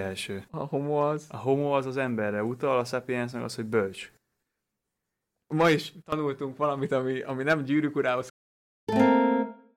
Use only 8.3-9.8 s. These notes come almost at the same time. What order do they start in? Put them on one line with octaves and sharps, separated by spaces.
A4 A3 C4 A#3